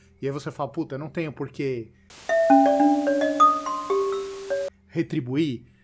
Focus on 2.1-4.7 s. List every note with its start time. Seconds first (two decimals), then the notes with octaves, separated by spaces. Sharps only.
2.29 E5
2.50 C#4
2.66 D5
2.80 D4
3.07 C#5
3.21 D#5
3.40 D#6
3.66 C6
3.90 G4
4.12 E6
4.50 C#5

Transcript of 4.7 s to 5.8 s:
retribuir.